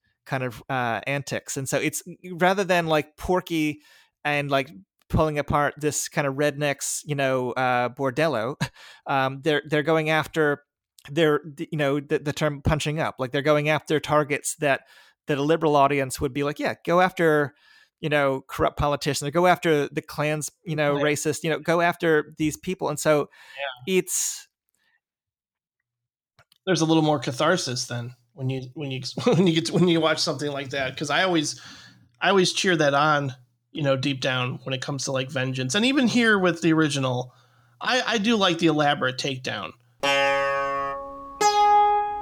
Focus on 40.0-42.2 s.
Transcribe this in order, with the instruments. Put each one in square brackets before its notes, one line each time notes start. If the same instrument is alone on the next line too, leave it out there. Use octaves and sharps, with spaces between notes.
[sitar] C#3
G#4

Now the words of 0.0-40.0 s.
kind of uh, antics, and so it's rather than like Porky and like pulling apart this kind of rednecks, you know, uh, bordello. Um, they're they're going after they're you know the, the term punching up like they're going after targets that that a liberal audience would be like yeah go after you know corrupt politicians or go after the Klans you know Right. racist you know go after these people and so it's There's a little more catharsis then when you when you when you get to, when you watch something like that. Because I always I always cheer that on you know deep down when it comes to like vengeance. And even here with the original I I do like the elaborate takedown